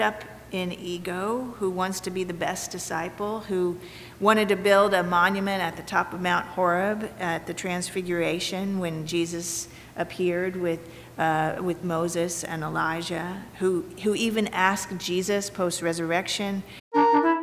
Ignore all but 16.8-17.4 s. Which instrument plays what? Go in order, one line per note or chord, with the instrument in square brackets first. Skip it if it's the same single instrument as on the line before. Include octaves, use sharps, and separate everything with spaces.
[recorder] D4 [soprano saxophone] A#4
[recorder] D4
E4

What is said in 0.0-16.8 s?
up in ego who wants to be the best disciple, who wanted to build a monument at the top of Mount Horeb at the Transfiguration when Jesus appeared with, uh, with Moses and Elijah, who, who even asked Jesus post resurrection,